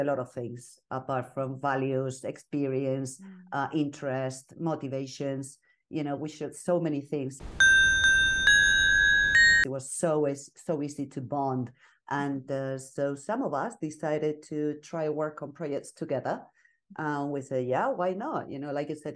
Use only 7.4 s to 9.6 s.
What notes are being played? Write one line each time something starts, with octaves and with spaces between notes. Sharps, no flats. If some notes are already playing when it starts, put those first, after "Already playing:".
G6
G6
G#6
A#6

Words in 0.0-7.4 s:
lot of things apart from values, experience, Mm. uh, interest, motivations. You know, we shared so many things.